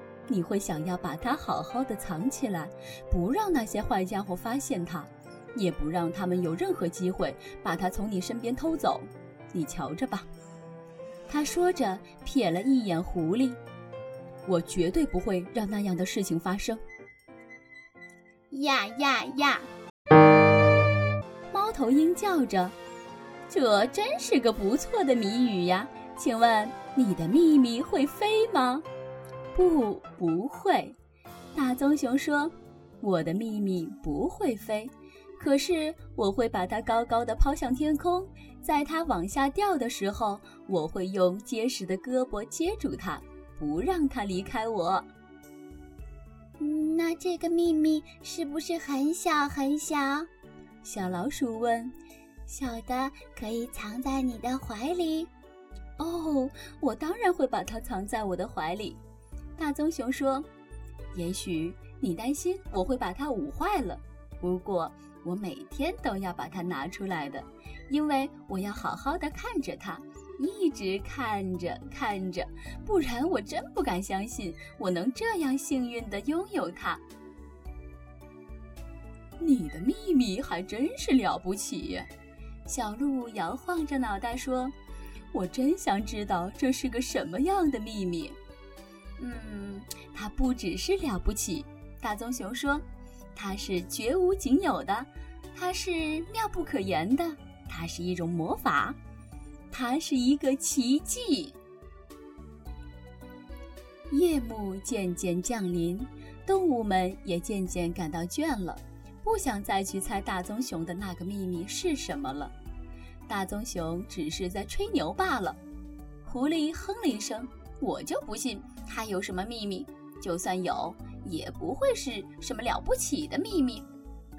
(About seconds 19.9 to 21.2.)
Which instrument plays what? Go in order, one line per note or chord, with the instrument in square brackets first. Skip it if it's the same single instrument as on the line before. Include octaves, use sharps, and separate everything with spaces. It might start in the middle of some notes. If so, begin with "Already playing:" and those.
[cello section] G#2 D5 [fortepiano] D#3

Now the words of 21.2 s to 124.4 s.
猫头鹰叫着：“这真是个不错的谜语呀！请问你的秘密会飞吗？”“不，不会。”大棕熊说：“我的秘密不会飞，可是我会把它高高的抛向天空，在它往下掉的时候，我会用结实的胳膊接住它，不让它离开我。”“那这个秘密是不是很小很小？”小老鼠问：“小的可以藏在你的怀里？”“哦，我当然会把它藏在我的怀里。”大棕熊说：“也许你担心我会把它捂坏了，不过我每天都要把它拿出来的，因为我要好好的看着它，一直看着看着，不然我真不敢相信我能这样幸运地拥有它。”你的秘密还真是了不起，小鹿摇晃着脑袋说：“我真想知道这是个什么样的秘密。”嗯，它不只是了不起，大棕熊说：“它是绝无仅有的，它是妙不可言的，它是一种魔法，它是一个奇迹。”夜幕渐渐降临，动物们也渐渐感到倦了。不想再去猜大棕熊的那个秘密是什么了，大棕熊只是在吹牛罢了。狐狸哼了一声：“我就不信它有什么秘密，就算有，也不会是什么了不起的秘密。”